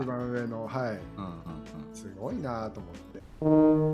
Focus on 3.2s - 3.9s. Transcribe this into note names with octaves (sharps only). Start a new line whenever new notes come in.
D#3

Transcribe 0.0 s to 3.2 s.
一番上の。はい。うんうんすごいなと思って。